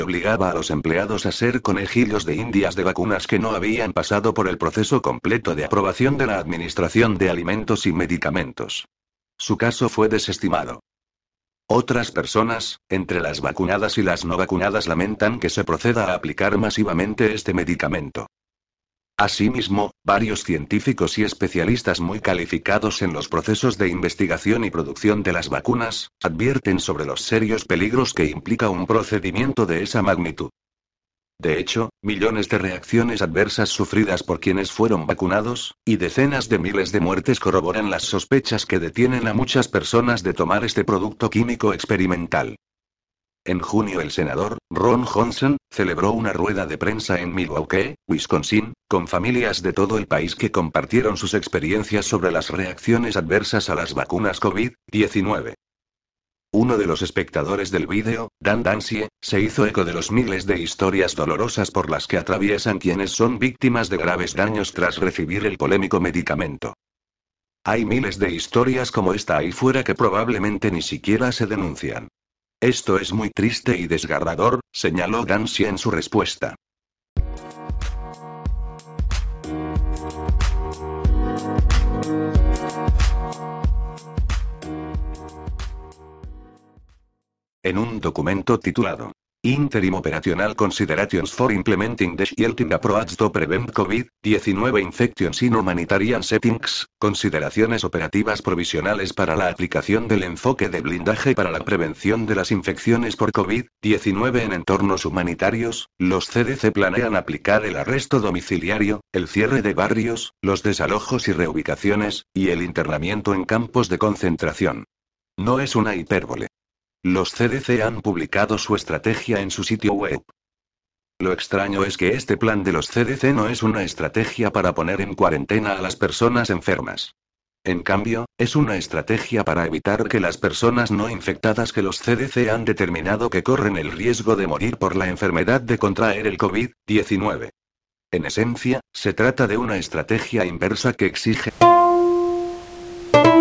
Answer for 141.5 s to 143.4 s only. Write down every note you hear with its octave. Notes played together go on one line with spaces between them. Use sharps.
F4
D4
E4